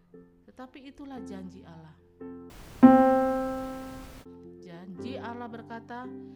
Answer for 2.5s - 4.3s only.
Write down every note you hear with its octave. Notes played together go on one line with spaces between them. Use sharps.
C4